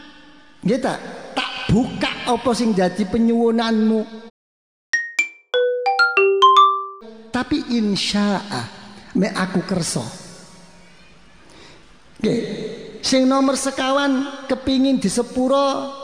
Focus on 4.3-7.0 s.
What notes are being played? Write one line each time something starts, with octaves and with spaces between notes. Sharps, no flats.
A#6
D7
B4
G5
F6
G4
C6
D6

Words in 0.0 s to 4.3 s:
Gitu. Tak buka apa sing jadi penyuwunanmu.